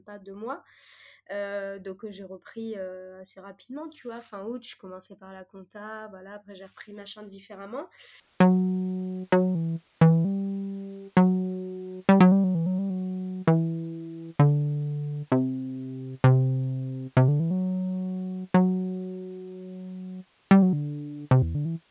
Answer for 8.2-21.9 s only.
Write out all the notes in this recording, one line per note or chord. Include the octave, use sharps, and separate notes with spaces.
F#3
F#3
E3
E3
G3
F#3
G3
F#3
G3
F#3
E3
F#3
G3
F#3
E3
D3
C3
C3
C3
D3
E3
F#3
F#3
G3
F#3
D3
C3
E2
D3
E3